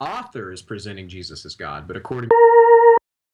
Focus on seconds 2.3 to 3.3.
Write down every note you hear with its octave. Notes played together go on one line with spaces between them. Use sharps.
A#4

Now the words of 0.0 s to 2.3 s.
author is presenting Jesus as God. But according